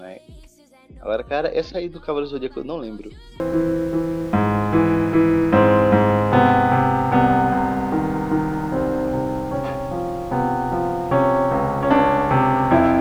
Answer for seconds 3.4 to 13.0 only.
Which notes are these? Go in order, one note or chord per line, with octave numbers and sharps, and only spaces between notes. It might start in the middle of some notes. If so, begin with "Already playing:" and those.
Already playing: E3 C4
E3
E3
G#2
E3
E3
G#2 C4
G#2
C3 B3
C3
C2 B3
C2
D#3
D#3
C2 C4
C3
C3 C#4
F3
C3 B3
F3
C3 C#4
C#2
C#4
C#2 D4
C3
F2 E4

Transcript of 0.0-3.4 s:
Né? Agora, cara, essa aí do Cavaleiro Zodíaco eu não lembro.